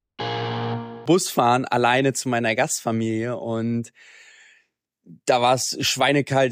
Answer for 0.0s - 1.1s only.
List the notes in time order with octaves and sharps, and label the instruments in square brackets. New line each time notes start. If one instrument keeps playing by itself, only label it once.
[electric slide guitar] A#2 G#4 [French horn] A#3